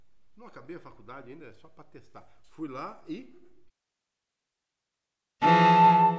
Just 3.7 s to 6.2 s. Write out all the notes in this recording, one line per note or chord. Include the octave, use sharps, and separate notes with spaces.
E3 F3 G#4 A5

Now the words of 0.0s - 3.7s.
não acabei a faculdade ainda, é só para testar. Fui lá e